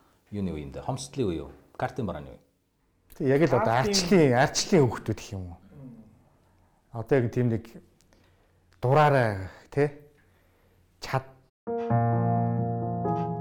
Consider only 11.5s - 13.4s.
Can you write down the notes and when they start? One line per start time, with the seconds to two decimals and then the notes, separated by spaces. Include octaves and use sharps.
11.67 A#3
11.90 A#2
12.13 F3
12.36 A#3
12.58 A#2
12.82 F3
13.04 E3 G#4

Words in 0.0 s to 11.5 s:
юуны үеинд хомсдлын үе юу? Картын барааны үе. Тэг яг л одоо арчлын арчлын хөвгтүүд гэх юм уу. Одоо яг тийм нэг дураараа тий чад